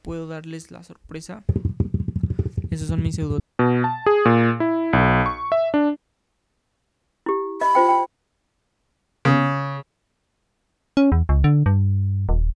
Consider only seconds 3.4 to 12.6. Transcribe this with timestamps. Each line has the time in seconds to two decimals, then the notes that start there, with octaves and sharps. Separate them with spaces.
3.59 B2
3.84 A5
4.06 G#4
4.25 A#2
4.60 E4
4.93 B1
5.26 C#6
5.52 E5
5.74 D4
7.26 E4 G4
7.61 D#5 B5
7.75 F4 C5 G5
7.89 G5
9.25 C#3
10.97 C#4
11.12 E2
11.29 C#2
11.44 D3
11.66 G2
12.29 D#1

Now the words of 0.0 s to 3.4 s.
puedo darles la sorpresa. Esos son mis pseudo